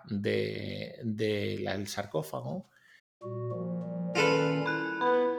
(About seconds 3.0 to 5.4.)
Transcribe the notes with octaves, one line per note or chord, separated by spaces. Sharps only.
A#2 G3 F#4
A#2 F3
F3 G3
D#3 G3 C#4 F4 A4 B4
E4 B5 F#6
B3 B5